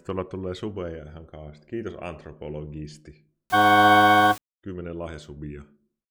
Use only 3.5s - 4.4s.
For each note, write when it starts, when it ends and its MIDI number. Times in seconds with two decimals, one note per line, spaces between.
3.53 4.31 44
3.53 4.31 78
3.53 4.31 85
3.53 4.31 91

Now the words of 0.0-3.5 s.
Tuolla tulee subeja ihan kauheasti. Kiitos antropologisti.